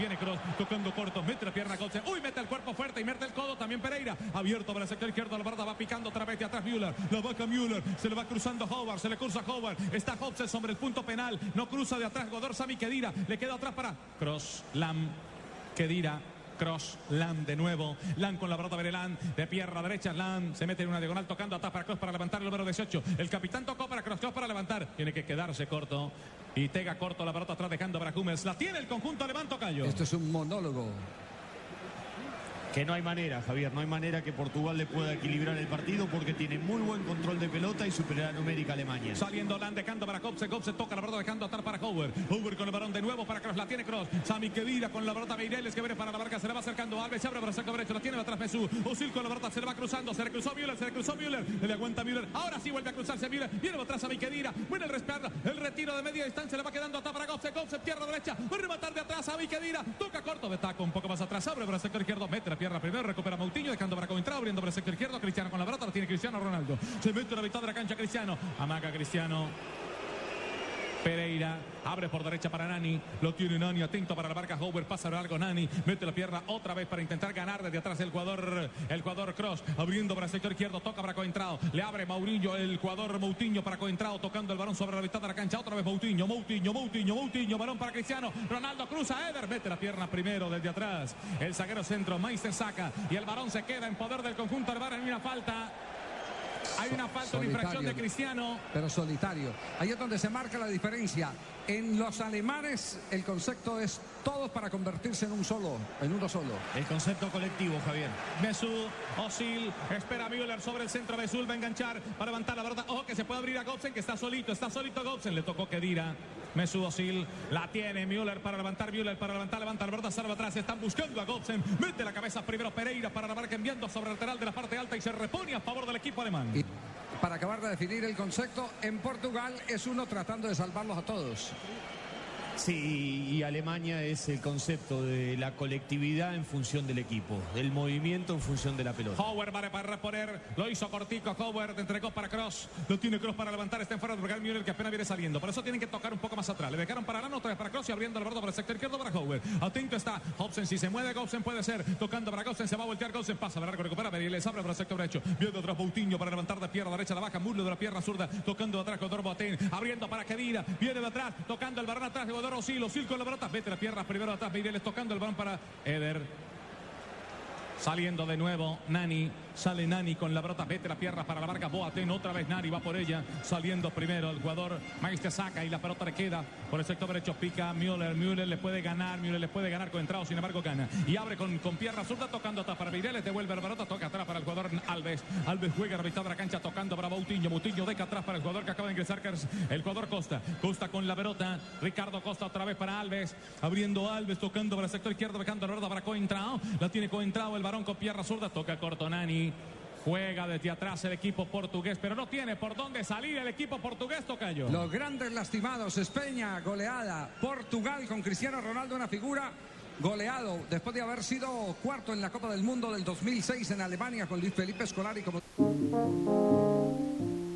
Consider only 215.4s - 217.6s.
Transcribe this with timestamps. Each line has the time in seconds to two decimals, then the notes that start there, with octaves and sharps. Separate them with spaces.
215.58 D3 G#3
215.81 D3
215.93 A#3
216.04 F3
216.27 G#3 C4
216.50 D3
216.74 C4
216.97 D4
217.19 F3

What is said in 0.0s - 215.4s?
Viene Cross. Tocando corto. Mete la pierna Colsena. Uy, mete el cuerpo fuerte y mete el codo. También Pereira. Abierto para el sector izquierdo. La pelota va picando otra vez de atrás Müller. La vaca Müller. Se le va cruzando Howard. Se le cruza Howard. Está Hobson sobre el punto penal. No cruza de atrás. Godor Sami Kedira. Le queda atrás para Cross. Lam. Kedira. Cross, Lam de nuevo, Lam con la pelota Berelán, de pierna derecha, Lam se mete en una diagonal tocando atrás para Cross para levantar el número 18, el capitán tocó para Cross, Cross para levantar, tiene que quedarse corto, y Tega corto la pelota atrás dejando para Hummels, la tiene el conjunto alemán Tocayo. Esto es un monólogo. Que no hay manera, Javier, no hay manera que Portugal le pueda equilibrar el partido porque tiene muy buen control de pelota y superioridad numérica a Alemania. Saliendo Land dejando para Kopse, Kopse toca la pelota dejando atar para Howard. Howard con el balón de nuevo para Cross, la tiene Cross. Sami Kedira con la pelota Meireles que viene para la barca, se le va acercando Alves, abre para saco derecho, la tiene atrás Mesú. Osil con la pelota, se le va cruzando, se le cruzó Müller, se le cruzó Müller, le aguanta Müller. Ahora sí vuelve a cruzarse Müller, viene atrás Sami Kedira, buena el respaldo, el retiro de media distancia, le va quedando atrás para Kopse, Kopse, tierra derecha, va a rematar de atrás Sami Kedira, toca corto de taco, un poco más atrás, abre para sector izquierdo, mete la pierna primero, recupera Moutinho, dejando para entrado, abriendo para el sector izquierdo, Cristiano con la pelota, la tiene Cristiano Ronaldo. Se mete la mitad de la cancha Cristiano, amaga Cristiano. Pereira abre por derecha para Nani, lo tiene Nani, atento para la barca Howard, pasa largo Nani, mete la pierna otra vez para intentar ganar desde atrás el jugador, el jugador Cross, abriendo para el sector izquierdo, toca para Coentrao, le abre Maurillo, el jugador Moutinho para Coentrao, tocando el balón sobre la mitad de la cancha, otra vez Moutinho, Moutinho, Moutinho, Moutinho, balón para Cristiano, Ronaldo cruza, Eder, mete la pierna primero desde atrás, el zaguero centro, Meister saca y el balón se queda en poder del conjunto Alvar en una falta. Hay una falta, una infracción de Cristiano. Pero solitario. Ahí es donde se marca la diferencia. En los alemanes el concepto es todos para convertirse en un solo, en uno solo. El concepto colectivo, Javier. Mesut, Osil, espera Müller sobre el centro. Mesut va a enganchar para levantar la pelota. Ojo que se puede abrir a Gobsen, que está solito, está solito Gobsen. Le tocó Kedira. Mesut Osil la tiene Müller para levantar, Müller para levantar, levanta la pelota, salva atrás. Están buscando a Gobsen. Mete la cabeza primero Pereira para la marca enviando sobre el lateral de la parte alta y se repone a favor del equipo alemán. Y para acabar de definir el concepto, en Portugal es uno tratando de salvarlos a todos. Sí, y Alemania es el concepto de la colectividad en función del equipo, del movimiento en función de la pelota. Howard vale para reponer, lo hizo cortico Howard, entregó para Cross, lo tiene Cross para levantar, está en fuera de Müller que apenas viene saliendo, por eso tienen que tocar un poco más atrás, le dejaron para Lano, otra vez para Cross y abriendo el bordo para el sector izquierdo para Howard, atento está Hobson, si se mueve Gobsen puede ser, tocando para Gobsen, se va a voltear Gobsen, pasa, largo, recupera, les abre para el sector derecho, viendo atrás Boutinho para levantar de pierna derecha, la baja, muslo de la pierna zurda, tocando atrás Godor Boateng, abriendo para Kedira, viene de atrás, tocando el balón atrás de Godor Osil, Osil con la pelota, mete la pierna primero atrás, Meireles tocando el balón para Eder. Saliendo de nuevo Nani, sale Nani con la pelota, mete la pierna para la barca Boateng, otra vez Nani va por ella, saliendo primero el jugador Maestro saca y la pelota le queda por el sector derecho, pica Müller, Müller le puede ganar, Müller le puede ganar con entrado, sin embargo gana. Y abre con, con pierna zurda tocando atrás para Meireles, devuelve la pelota, toca atrás para el jugador Alves, Alves juega a la cancha tocando para Boutinho, Boutinho deja atrás para el jugador que acaba de ingresar, el jugador Costa, Costa con la pelota, Ricardo Costa otra vez para Alves, abriendo Alves, tocando para el sector izquierdo, dejando la pelota para Coentrao, la tiene Coentrao, el varón con pierna zurda, toca corto Nani. Juega desde atrás el equipo portugués, pero no tiene por dónde salir el equipo portugués, Tocayo. Los grandes lastimados, España goleada, Portugal con Cristiano Ronaldo una figura goleado después de haber sido cuarto en la Copa del Mundo del 2006 en Alemania con Luis Felipe Scolari como